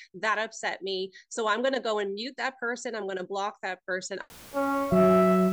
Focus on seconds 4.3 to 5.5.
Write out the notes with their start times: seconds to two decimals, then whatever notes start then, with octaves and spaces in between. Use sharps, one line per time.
4.55 C#4
4.92 F#3 E5